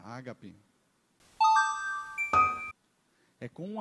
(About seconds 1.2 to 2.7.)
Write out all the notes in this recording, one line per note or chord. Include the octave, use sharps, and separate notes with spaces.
A5 D#6
D6 G6
D7
D#6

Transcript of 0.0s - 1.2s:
ágape.